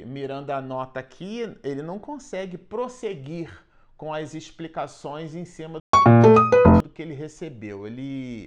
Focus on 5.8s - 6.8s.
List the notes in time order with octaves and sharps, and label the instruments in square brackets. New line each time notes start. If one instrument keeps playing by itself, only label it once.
[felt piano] C#6
A#2
A3
D#6
B4
F1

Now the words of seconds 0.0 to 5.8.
Miranda anota aqui, ele não consegue prosseguir com as explicações em cima